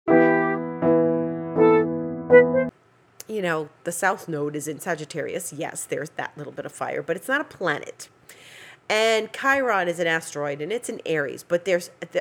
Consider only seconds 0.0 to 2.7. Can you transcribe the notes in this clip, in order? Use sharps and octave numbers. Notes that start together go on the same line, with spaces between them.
E3 B3 E4 G4
E3 B3 E4
E3 B3 E4 A4
E3 B3 E4 B4
C5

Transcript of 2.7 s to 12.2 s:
you know, the South Node is in Sagittarius. Yes, there's that little bit of fire, but it's not a planet. And Chiron is an asteroid and it's in Aries, but there's,